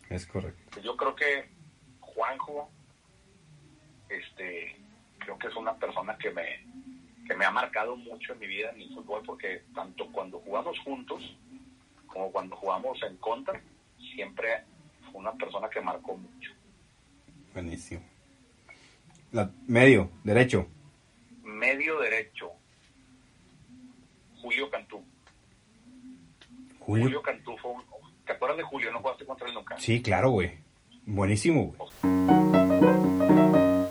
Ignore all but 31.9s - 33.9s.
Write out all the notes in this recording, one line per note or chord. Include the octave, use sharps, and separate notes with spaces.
F#2
D#3 F#3 F#5
F#2 E5
D#5
D#3 F#3 B4
C5
F#2
D#5
D#3 F#3
E5
F#2 D#5